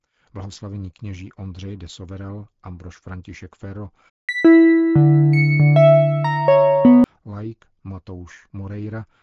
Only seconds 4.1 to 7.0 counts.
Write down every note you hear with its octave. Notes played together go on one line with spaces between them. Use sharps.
B6
E4
D3
C#7
D3
E5
A#5
C#5
B3